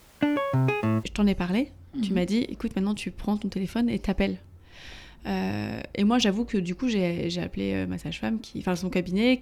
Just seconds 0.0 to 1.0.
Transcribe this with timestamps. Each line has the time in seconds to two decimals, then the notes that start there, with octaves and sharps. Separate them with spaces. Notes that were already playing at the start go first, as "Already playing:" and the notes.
0.23 D4
0.37 C#5
0.53 C3
0.68 G#4
0.83 A2